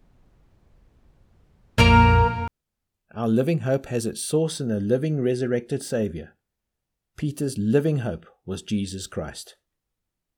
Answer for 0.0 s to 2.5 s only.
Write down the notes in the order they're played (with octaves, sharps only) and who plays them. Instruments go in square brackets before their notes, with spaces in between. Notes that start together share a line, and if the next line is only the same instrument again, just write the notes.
[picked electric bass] A#1 F2 [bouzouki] A#3 A#4 A#5